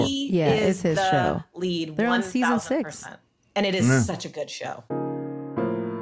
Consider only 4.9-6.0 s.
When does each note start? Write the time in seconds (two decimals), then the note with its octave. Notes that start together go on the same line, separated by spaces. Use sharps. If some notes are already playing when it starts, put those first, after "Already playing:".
Already playing: C#3 F3 A#3 D#4 G#4
5.56 A2 F3 A#3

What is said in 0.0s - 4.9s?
He Yeah, is it's his the show. lead. They're on season 1000%. six. and it is Yeah. such a good show.